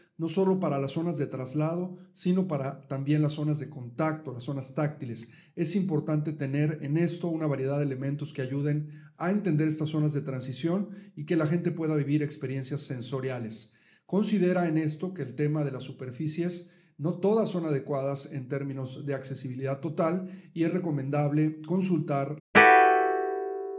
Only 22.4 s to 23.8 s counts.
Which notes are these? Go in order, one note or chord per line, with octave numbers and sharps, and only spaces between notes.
E4 F#4 G4 A4 B4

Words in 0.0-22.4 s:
no solo para las zonas de traslado, sino para también las zonas de contacto, las zonas táctiles. Es importante tener en esto una variedad de elementos que ayuden a entender estas zonas de transición y que la gente pueda vivir experiencias sensoriales. Considera en esto que el tema de las superficies no todas son adecuadas en términos de accesibilidad total y es recomendable consultar